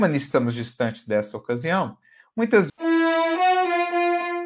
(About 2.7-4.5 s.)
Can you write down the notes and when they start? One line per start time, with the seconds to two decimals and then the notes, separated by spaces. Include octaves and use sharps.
2.82 E4
3.39 F#4
3.67 F4
3.94 F4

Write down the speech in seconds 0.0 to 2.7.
ainda estamos distantes dessa ocasião, muitas